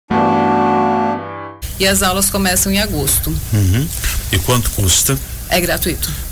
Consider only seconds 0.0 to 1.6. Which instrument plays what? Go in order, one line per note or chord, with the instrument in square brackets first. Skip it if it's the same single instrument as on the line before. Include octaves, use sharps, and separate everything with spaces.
[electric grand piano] G2 E3 [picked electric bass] A3 B3 [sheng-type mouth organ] D4 [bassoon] F#4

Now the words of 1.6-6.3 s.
e as aulas começam em agosto. Uhum. E quanto custa? É gratuito.